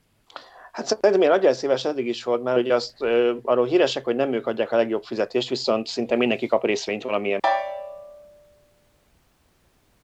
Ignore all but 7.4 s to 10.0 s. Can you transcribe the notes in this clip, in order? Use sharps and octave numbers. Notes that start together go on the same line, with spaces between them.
C#5 D5 E5 G5 B5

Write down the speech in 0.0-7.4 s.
Hát szerintem ilyen nagyon szíves eddig is volt, mert ugye azt arról híresek, hogy nem ők adják a legjobb fizetést, viszont szinte mindenki kap részvényt valamilyen